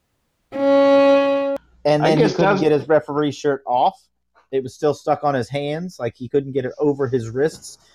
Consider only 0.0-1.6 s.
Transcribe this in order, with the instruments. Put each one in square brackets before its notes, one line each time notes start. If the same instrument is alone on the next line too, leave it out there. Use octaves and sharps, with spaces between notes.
[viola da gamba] C#4